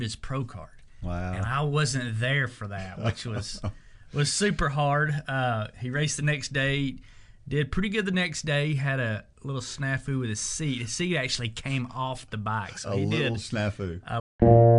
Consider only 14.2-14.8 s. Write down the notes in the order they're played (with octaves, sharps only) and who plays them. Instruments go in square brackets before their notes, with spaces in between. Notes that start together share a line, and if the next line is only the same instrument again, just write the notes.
[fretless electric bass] A#2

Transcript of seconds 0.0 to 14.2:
his pro card. Wow. And I wasn't there for that, which was was super hard. Uh, he raced the next day, did pretty good the next day. Had a little snafu with his seat. His seat actually came off the bike, so a he little did snafu. a